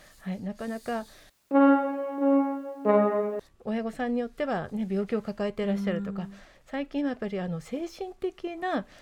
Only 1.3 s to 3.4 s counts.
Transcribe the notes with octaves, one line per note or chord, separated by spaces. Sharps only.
C#4
C#4
G#3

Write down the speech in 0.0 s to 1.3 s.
はい、なかなか